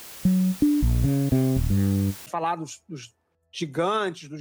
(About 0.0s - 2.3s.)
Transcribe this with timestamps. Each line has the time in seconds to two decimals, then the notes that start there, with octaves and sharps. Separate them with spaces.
0.25 F#3
0.62 D4
0.82 A#1
1.04 C#3
1.32 C3
1.56 D#1
1.70 G2